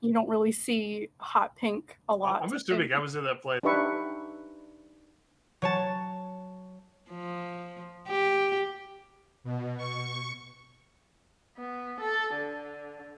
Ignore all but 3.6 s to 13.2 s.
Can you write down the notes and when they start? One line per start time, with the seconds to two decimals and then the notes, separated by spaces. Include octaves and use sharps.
3.63 D4 D#4 G4 B4 E5 C#6
5.62 F#3 C#5 A5
7.12 F3
8.08 G4
9.44 B2
9.77 C#6
11.57 B3
12.00 A4
12.34 D3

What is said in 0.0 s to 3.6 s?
you don't really see hot pink a lot. I'm assuming in- I was in that play.